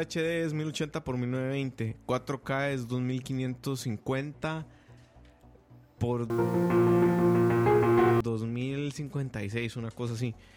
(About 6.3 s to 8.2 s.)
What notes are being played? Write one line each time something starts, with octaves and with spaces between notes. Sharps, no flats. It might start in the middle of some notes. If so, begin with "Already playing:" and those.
Already playing: A#2
F3 A#4
F3
A#2
F3
F3
A#2
A#2
A#2
A#2 G#4
A#2
A#2 F#4